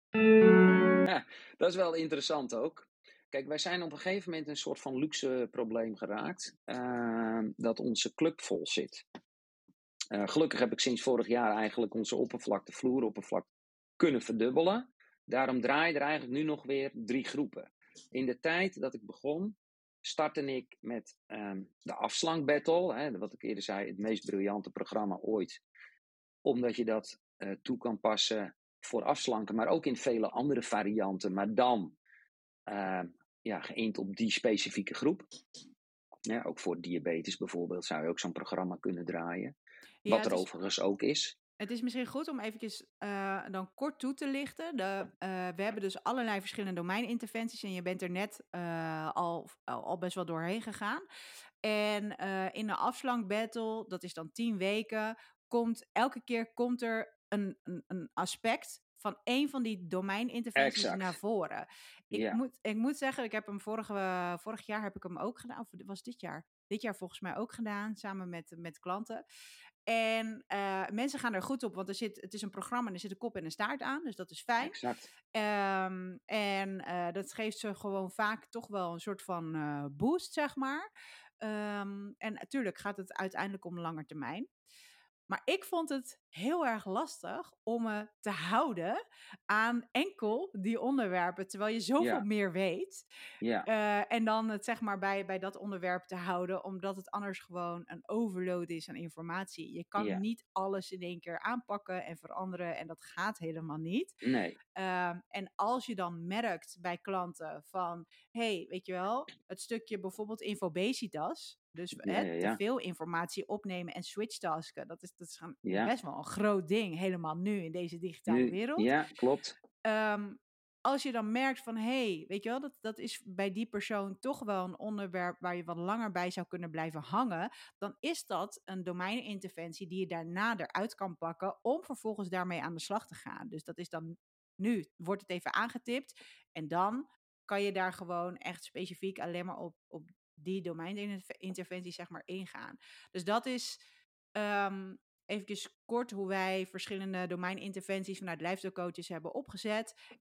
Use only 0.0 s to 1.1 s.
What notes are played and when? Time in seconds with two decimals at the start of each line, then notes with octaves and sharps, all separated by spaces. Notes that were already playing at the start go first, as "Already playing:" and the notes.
0.14 A3
0.41 F#3
0.68 C#4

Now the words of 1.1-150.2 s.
dat is wel interessant ook. Kijk, wij zijn op een gegeven moment een soort van luxe probleem geraakt. ehm, dat onze club vol zit. Eh, gelukkig heb ik sinds vorig jaar eigenlijk onze oppervlakte, vloeroppervlakte, kunnen verdubbelen. Daarom draaien er eigenlijk nu nog weer drie groepen. In de tijd dat ik begon, startte ik met ehm, de afslankbattle. Hè, wat ik eerder zei, het meest briljante programma ooit. Omdat je dat eh, toe kan passen voor afslanken, maar ook in vele andere varianten. Maar dan ehm, ja, geënt op die specifieke groep. Ja, ook voor diabetes bijvoorbeeld zou je ook zo'n programma kunnen draaien. Ja, wat er is- overigens ook is. Het is misschien goed om eventjes eh, dan kort toe te lichten. De, eh, we hebben dus allerlei verschillende domeininterventies en je bent er net eh, al, al best wel doorheen gegaan. En in de afslankbattle, dat is dan tien weken, komt elke keer komt er een, een, een aspect van één van die domeininterventies Exact. naar voren. Ik, Ja. moet, ik moet zeggen, ik heb hem vorige, vorig jaar heb ik hem ook gedaan, of was dit jaar? Dit jaar volgens mij ook gedaan, samen met, met klanten. En eh, mensen gaan er goed op, want er zit, het is een programma en er zit een kop en een staart aan, dus dat is fijn. Exact. Ehm, en eh, dat geeft ze gewoon vaak toch wel een soort van eh, boost, zeg maar. Ehm, en natuurlijk gaat het uiteindelijk om lange termijn. Maar ik vond het heel erg lastig om me te houden aan enkel die onderwerpen, terwijl je zoveel Ja. meer weet. Ja, Eh, en dan het zeg maar bij, bij dat onderwerp te houden, omdat het anders gewoon een overload is aan informatie. Je kan Ja. niet alles in één keer aanpakken en veranderen en dat gaat helemaal niet. nee. Ehm, en als je dan merkt bij klanten van, hey, weet je wel, het stukje bijvoorbeeld infobesitas, dus Ja, hè, ja, te veel informatie opnemen en switchtasken, dat is, dat is best wel een groot ding, helemaal nu in deze digitale Nu, wereld. ja, klopt. Ehm, als je dan merkt van, hé, hey, weet je wel, dat, dat is bij die persoon toch wel een onderwerp waar je wat langer bij zou kunnen blijven hangen, dan is dat een domeininterventie die je daarna eruit kan pakken om vervolgens daarmee aan de slag te gaan. Dus dat is dan nu, wordt het even aangetipt en dan kan je daar gewoon echt specifiek alleen maar op, op die domeininterventie zeg maar ingaan. Dus dat is ehm even kort hoe wij verschillende domeininterventies vanuit lijfstijlcoaches hebben opgezet.